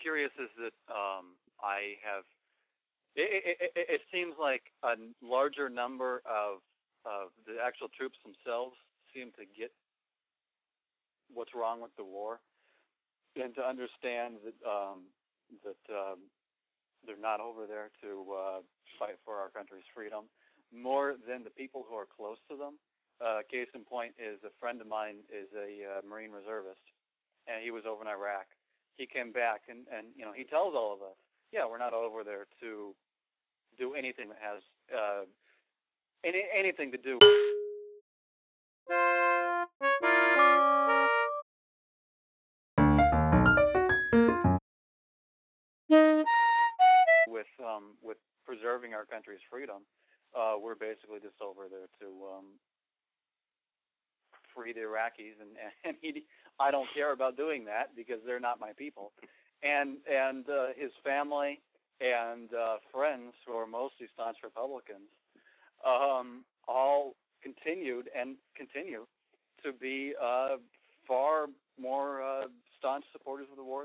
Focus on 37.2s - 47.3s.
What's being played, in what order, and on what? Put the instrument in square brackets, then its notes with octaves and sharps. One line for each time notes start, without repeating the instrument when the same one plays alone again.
[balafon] G#4
[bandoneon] F4 [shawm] C5
[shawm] C#5
[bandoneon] E4 A#4 D5 [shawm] F4
[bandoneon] C#4 [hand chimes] D5 D6
[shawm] A#4
[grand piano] D2
F5
D#2
B1
F6
D5
F#4
G#6
A#3
F4
F#2
[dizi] D#4
A#5
F#5
E5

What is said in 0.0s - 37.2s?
curious is that um, I have. It, it, it, seems like a larger number of of the actual troops themselves seem to get what's wrong with the war, and to understand that um, that um, they're not over there to uh, fight for our country's freedom, more than the people who are close to them. Uh, case in point is a friend of mine is a uh, Marine reservist, and he was over in Iraq he came back and and you know he tells all of us yeah we're not over there to do anything that has uh any anything to do